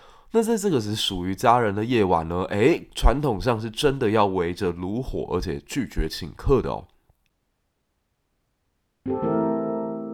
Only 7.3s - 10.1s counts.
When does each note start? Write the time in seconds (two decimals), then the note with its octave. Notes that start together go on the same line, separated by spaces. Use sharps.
9.06 C4 G4 A4
9.22 E3 A3 E4 A#4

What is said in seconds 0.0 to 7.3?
那在这个是属于家人的夜晚呢？诶，传统上是真的要围着炉火，而且拒绝请客的哦。